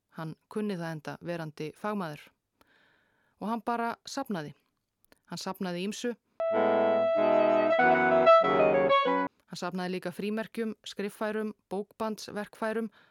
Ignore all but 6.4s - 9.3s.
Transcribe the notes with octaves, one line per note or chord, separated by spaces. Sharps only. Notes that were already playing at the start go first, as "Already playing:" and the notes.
Already playing: E5
A2 G#3 B3
B2 G#3 D#4
E5
F#2 E3 B3 F#5
E5
F#5
E5
E5
D#2 C#3 F#3 E5
D#5
C#5
C#5
F#3 C#4 B4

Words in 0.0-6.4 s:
Hann kunni það enda verandi fagmaður. Og hann bara sapnaði. Hann sapnaði ímsu,